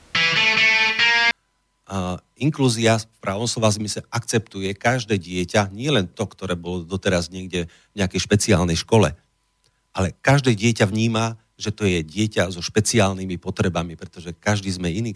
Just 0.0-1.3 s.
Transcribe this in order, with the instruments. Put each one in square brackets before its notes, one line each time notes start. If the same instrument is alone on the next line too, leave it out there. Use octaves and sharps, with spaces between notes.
[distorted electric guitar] E3
A3
A3
A#3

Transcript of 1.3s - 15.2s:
uh, inklúzia v pravom slova zmysle akceptuje každé dieťa, nie len to, ktoré bolo doteraz niekde v nejakej špeciálnej škole, ale každé dieťa vníma, že to je dieťa so špeciálnymi potrebami, pretože každý sme iný,